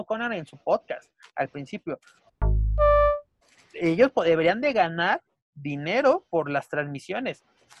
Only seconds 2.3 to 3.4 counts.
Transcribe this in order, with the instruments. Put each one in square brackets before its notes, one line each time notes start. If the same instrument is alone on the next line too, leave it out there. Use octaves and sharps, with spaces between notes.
[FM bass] G#1
[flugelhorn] D5